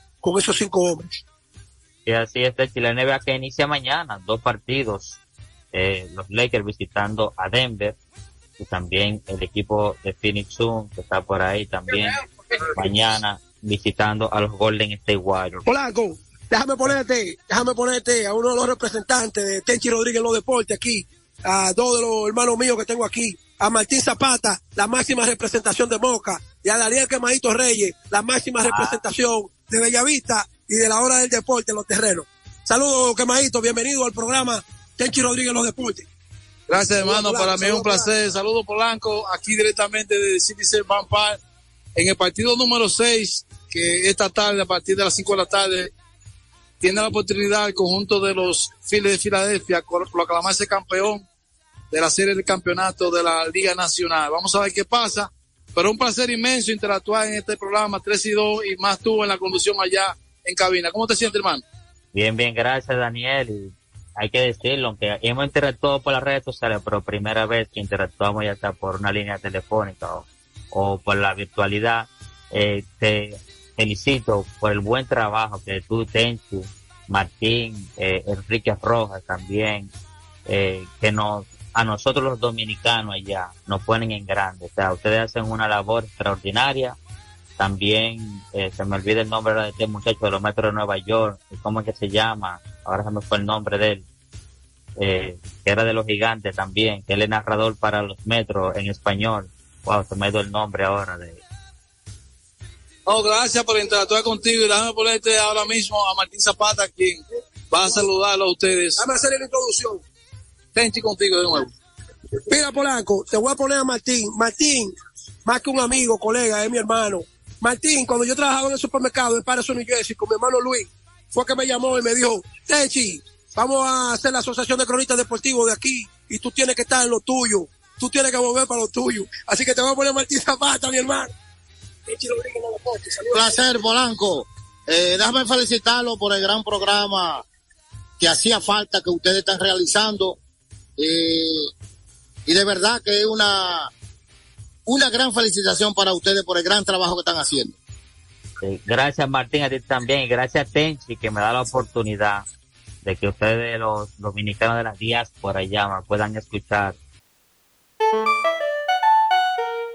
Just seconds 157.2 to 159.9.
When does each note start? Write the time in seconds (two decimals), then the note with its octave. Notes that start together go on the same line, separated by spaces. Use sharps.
158.00 A4
158.12 A3
158.26 D6
158.44 E5
158.60 D5
158.88 F#5
159.02 A5
159.31 F#5
159.58 A#4